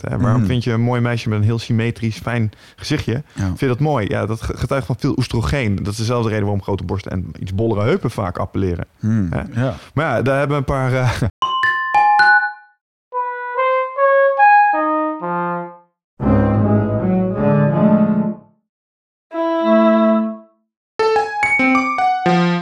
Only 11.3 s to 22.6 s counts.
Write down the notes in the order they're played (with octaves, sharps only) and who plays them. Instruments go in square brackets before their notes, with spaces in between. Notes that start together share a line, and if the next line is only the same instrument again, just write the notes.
[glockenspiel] C6
A6
G#5
F#6
[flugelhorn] B4
C5
C#5
G#5
D#4
F3
[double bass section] C#2 G#2 C4
A1 G#3
F#3
D3 G#3
D3 F3 G#3 A3
[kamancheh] E4
[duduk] A3
[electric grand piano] A4
G#5
C#7
C4
D6
F#5
F3